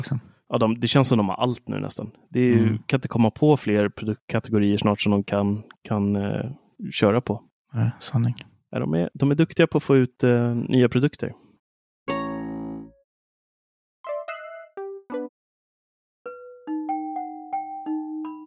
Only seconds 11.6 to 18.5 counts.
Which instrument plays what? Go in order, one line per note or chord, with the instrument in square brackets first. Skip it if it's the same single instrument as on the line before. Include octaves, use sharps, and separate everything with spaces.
[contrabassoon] A1 [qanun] C#5 A#5
[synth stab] D5 E5 C6
D#5 E5 E6 F#6 C7
G4
B3 D4 B4
[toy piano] B4
D#4
G5
F#5
G5
D#4
B5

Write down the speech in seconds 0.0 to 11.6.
Liksom. Ja, de, det känns som de har allt nu nästan. Det är, mm. kan inte komma på fler produktkategorier snart som de kan, kan uh, köra på. Nej, sanning. Ja, de, är, de är duktiga på att få ut uh, nya produkter.